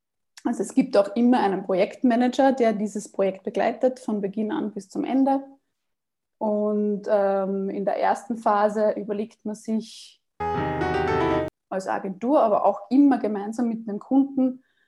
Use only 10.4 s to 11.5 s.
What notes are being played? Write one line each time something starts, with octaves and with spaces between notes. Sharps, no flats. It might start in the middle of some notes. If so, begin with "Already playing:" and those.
Already playing: E2 G#4
C3 D#3
E2 F#4
G4
C3 D#3 A4
E4
D#4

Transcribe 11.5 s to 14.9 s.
als Agentur, aber auch immer gemeinsam mit dem Kunden